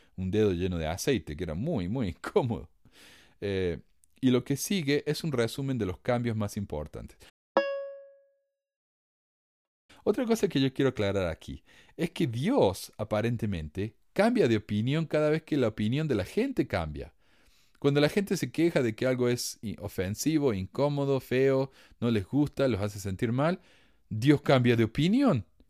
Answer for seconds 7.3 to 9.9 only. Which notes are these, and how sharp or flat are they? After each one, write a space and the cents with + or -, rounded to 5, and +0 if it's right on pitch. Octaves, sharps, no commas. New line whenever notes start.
C#5 +0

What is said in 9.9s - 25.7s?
Otra cosa que yo quiero aclarar aquí es que Dios, aparentemente, cambia de opinión cada vez que la opinión de la gente cambia. Cuando la gente se queja de que algo es ofensivo, incómodo, feo, no les gusta, los hace sentir mal, Dios cambia de opinión,